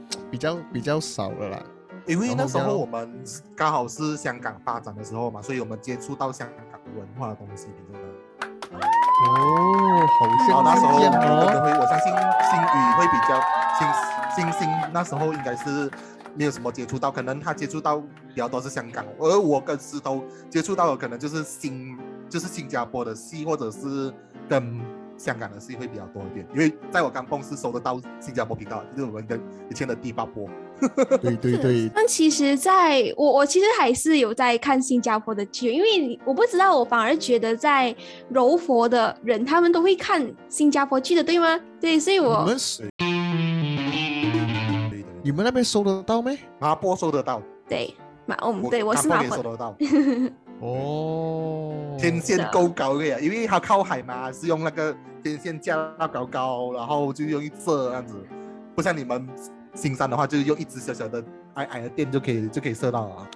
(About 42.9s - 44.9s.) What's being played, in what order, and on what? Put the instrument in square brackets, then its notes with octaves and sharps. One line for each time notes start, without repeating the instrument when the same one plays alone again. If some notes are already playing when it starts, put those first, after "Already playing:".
[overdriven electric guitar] F3 [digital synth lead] F4
[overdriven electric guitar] E3
D3
C#3
D3
D#3
D3
[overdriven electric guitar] A#2 [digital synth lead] D#4
[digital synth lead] E4
D#4
[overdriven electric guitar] A#2
[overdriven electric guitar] A2 [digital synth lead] D4
[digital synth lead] D4
[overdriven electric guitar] A2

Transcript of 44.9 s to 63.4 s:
你们那边收得到没？马波收得到。对，马我们对我是马波收得到。哦，天线够高的呀，因为它靠海嘛，是用那个天线架到高高，然后就用一射这样子，不像你们新山的话，就是用一只小小的矮矮的电就可以就可以射到了。